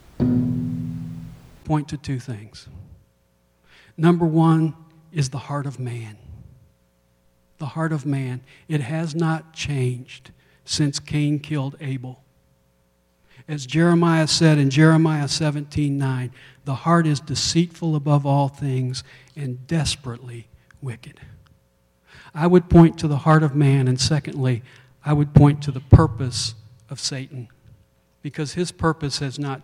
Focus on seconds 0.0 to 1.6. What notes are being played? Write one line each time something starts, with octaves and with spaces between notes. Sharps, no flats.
A1 D2 B2 B3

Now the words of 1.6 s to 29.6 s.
point to two things. Number one is the heart of man. The heart of man. It has not changed since Cain killed Abel. As Jeremiah said in Jeremiah 17 9, the heart is deceitful above all things and desperately wicked. I would point to the heart of man, and secondly, I would point to the purpose of Satan, because his purpose has not